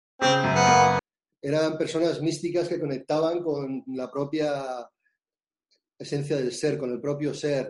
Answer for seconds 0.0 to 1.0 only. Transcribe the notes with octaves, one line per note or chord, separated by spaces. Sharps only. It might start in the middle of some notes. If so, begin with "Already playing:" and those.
C#3 C4
F#2
B3
A#3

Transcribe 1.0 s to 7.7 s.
eran personas místicas que conectaban con la propia esencia del ser, con el propio ser,